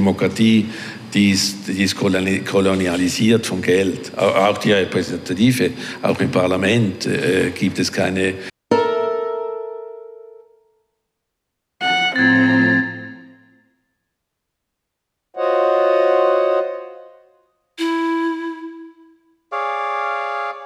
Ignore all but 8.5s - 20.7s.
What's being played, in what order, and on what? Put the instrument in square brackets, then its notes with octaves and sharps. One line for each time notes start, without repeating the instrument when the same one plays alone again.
[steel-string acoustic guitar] A4 A#4 E5
[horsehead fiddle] F#5
[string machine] A2 F3 A#5 [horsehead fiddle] C4 [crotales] G#6 A6
[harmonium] F4 F#4 C5 C#5 D#5 F#5
[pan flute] E4
[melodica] G#4 C#5 D5 F5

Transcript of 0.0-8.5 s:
Demokratie, die ist, die ist kolonialisiert vom Geld. Auch die Repräsentative, auch im Parlament äh, gibt es keine,